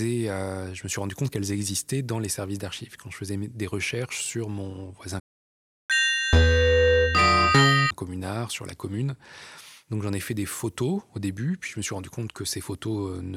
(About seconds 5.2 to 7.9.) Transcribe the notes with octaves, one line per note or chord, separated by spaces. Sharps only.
G6 A#6 F7
E2 G#4 B4 C#5
F#2 D3 F4 D#6 B6 D7
C#3 F5 A#6 G7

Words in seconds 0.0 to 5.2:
ai, euh, je me suis rendu compte qu'elles existaient dans les services d'archives quand je faisais des recherches sur mon voisin